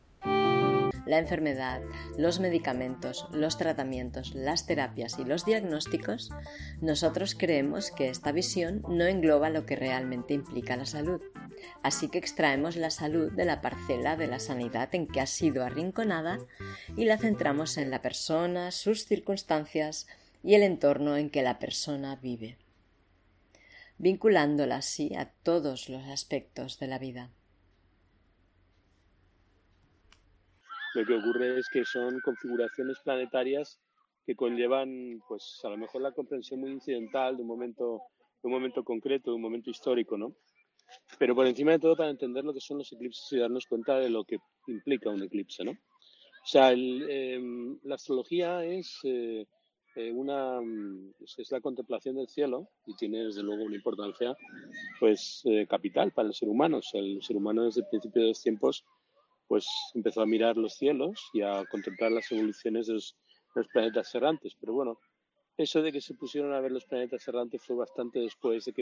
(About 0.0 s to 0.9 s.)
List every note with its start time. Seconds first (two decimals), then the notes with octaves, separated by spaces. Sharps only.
0.25 A2 D3 G4
0.44 C3 F3
0.62 D3 G3